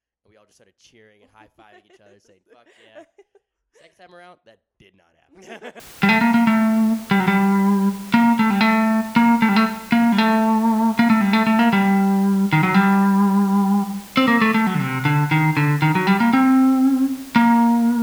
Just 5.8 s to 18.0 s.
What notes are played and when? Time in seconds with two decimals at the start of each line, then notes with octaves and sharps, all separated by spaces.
6.03 G3
6.09 A3
6.21 A#3
6.34 A#3
6.47 A3
7.11 G3
7.20 F#3
7.28 G3
8.14 A#3
8.39 A3
8.50 G3
8.61 A3
9.16 A#3
9.42 A3
9.49 G3
9.56 A3
9.92 A#3
10.12 G3
10.18 A3
10.99 A#3
11.10 A3
11.21 G3
11.33 A3
11.47 A3
11.59 A#3
11.73 G3
12.53 D#3
12.63 F#3
12.74 G3
14.17 C4
14.28 A#3
14.41 A3
14.54 A3
14.67 F#3
14.74 D3
14.80 C3
15.05 D3
15.31 D#3
15.57 D3
15.82 D#3
15.95 F#3
16.07 G3
16.20 A#3
16.33 C4
17.36 A#3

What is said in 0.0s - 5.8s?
And we all just started cheering and high fiving each other, saying, "Fuck yeah!" Second time around, that did not happen.